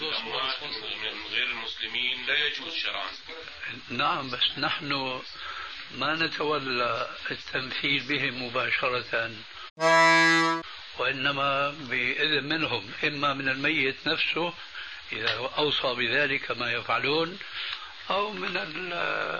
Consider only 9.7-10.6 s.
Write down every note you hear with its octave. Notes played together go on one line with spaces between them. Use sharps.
E3 E4